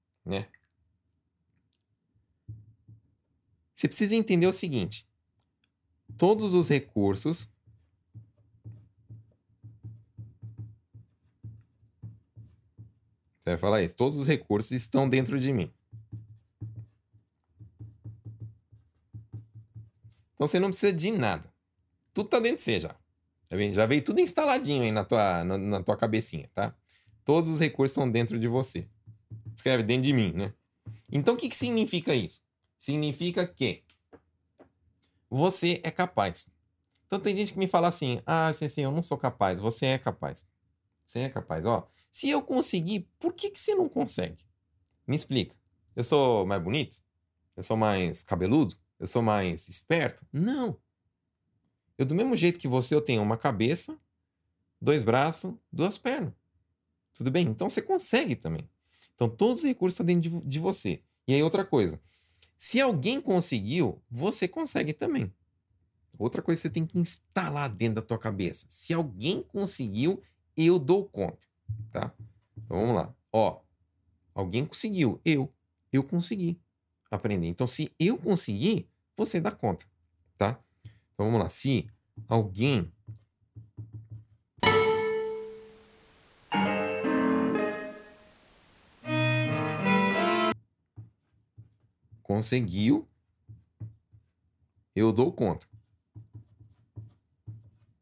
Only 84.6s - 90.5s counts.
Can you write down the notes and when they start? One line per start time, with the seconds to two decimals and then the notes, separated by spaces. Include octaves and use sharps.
84.63 A4 B5
86.52 G3 D4 A#4 F#5 G#5 A#5
86.65 A4 C5 D#5
87.04 F#3 A3 C4 D#4 D5
87.55 G#4 D#5
89.05 B2 D#4
89.48 A2 D#3
89.80 G3 A3 B4
90.13 A3 E4 F4